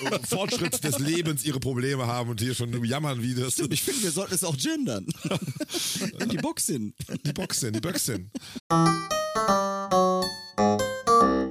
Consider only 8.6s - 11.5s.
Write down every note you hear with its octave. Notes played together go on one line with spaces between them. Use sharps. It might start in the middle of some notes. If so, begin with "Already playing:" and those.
E3
G4
D#5
A3
G3
F#3
A5
G#2
C5
A#3
C2